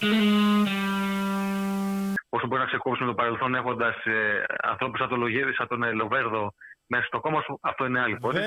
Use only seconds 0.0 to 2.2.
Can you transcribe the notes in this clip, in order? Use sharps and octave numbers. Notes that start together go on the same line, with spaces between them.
G#3
A3
G#3
G3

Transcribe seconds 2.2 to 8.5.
όσο μπορεί να ξεκόψει με το παρελθόν έχοντας ε, ανθρώπους σαν τον, Λογέ- σαν τον ε, Λοβέρδο μέσα στο κόμμα σου, αυτό είναι άλλη υπόθεση.